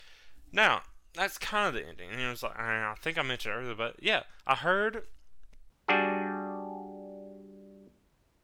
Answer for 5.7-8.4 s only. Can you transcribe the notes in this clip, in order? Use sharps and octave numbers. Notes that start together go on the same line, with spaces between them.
G3 D4 F#4 G#4